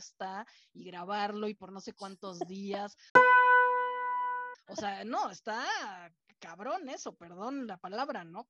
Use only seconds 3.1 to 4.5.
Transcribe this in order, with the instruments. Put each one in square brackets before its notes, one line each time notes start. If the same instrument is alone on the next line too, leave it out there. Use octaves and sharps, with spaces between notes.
[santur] B4